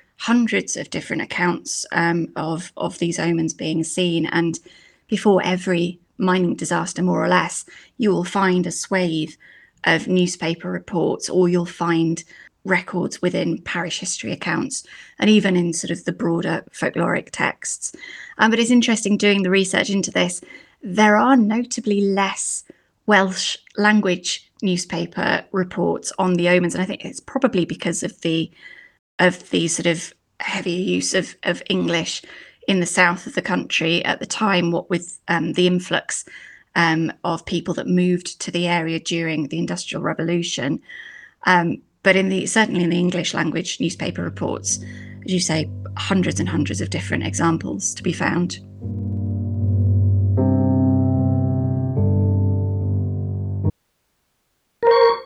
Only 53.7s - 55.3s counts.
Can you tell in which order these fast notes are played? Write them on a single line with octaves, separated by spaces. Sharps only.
A#4 C5 C#6